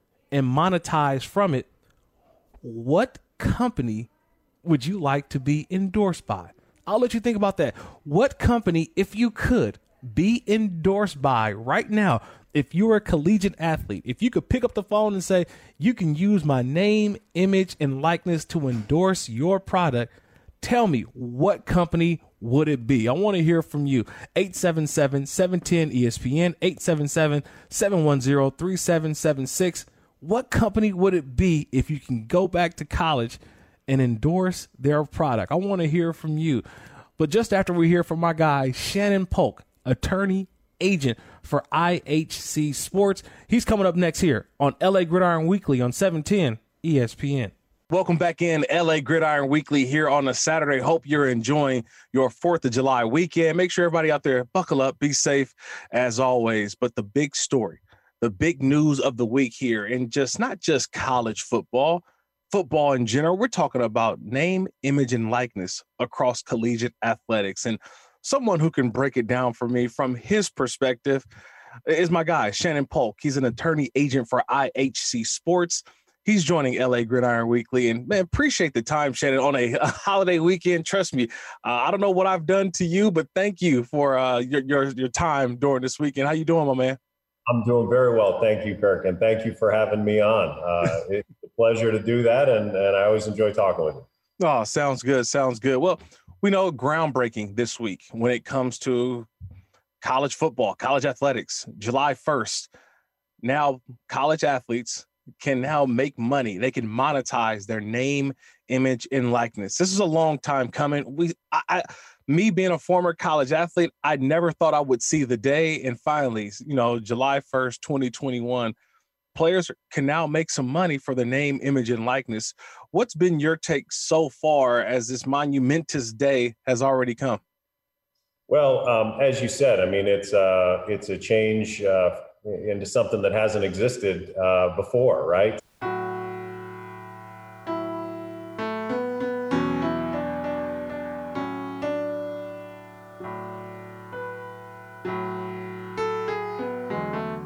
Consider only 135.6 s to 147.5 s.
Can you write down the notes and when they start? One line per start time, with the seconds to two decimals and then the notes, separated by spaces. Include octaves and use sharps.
135.81 A2 F#3 F#4
137.66 A2 F#3 E4
138.58 A3
138.89 B3
139.20 B3
139.51 E2 B2 F#3 C#4
139.82 E4
140.13 D4
140.44 D4
140.90 D4
141.35 A2 F#3 C#4
141.82 D4
143.20 A2 F#3
144.13 B4
145.05 A2 F#3
145.97 A4
146.28 G#4
146.59 B3
146.90 E2 D3 F#3 G#3
147.13 A3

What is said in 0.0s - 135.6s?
and monetize from it, what company would you like to be endorsed by? I'll let you think about that. What company, if you could, be endorsed by right now? If you're a collegiate athlete, if you could pick up the phone and say, you can use my name, image, and likeness to endorse your product, tell me what company would it be? I want to hear from you. 877 710 ESPN, 877 710 3776. What company would it be if you can go back to college and endorse their product? I want to hear from you. But just after we hear from my guy, Shannon Polk, attorney agent for IHC Sports, he's coming up next here on LA Gridiron Weekly on 710 ESPN. Welcome back in LA Gridiron Weekly here on a Saturday. Hope you're enjoying your 4th of July weekend. Make sure everybody out there buckle up, be safe as always. But the big story, the big news of the week here, and just not just college football, football in general, we're talking about name, image, and likeness across collegiate athletics. And someone who can break it down for me from his perspective is my guy, Shannon Polk. He's an attorney agent for IHC Sports He's joining LA Gridiron Weekly, and man, appreciate the time, Shannon, on a, a holiday weekend. Trust me, uh, I don't know what I've done to you, but thank you for uh, your, your your time during this weekend. How you doing, my man? I'm doing very well, thank you, Kirk, and thank you for having me on. Uh, it's pleasure to do that, and and I always enjoy talking with you. Oh, sounds good. Sounds good. Well, we know groundbreaking this week when it comes to college football, college athletics, July 1st. Now, college athletes can now make money. They can monetize their name, image, and likeness. This is a long time coming. We, I, I, me being a former college athlete, I never thought I would see the day. And finally, you know, July 1st, 2021, players can now make some money for the name, image, and likeness. What's been your take so far as this monumentous day has already come? Well, um, as you said, I mean, it's uh, it's a change uh, into something that hasn't existed uh, before, right?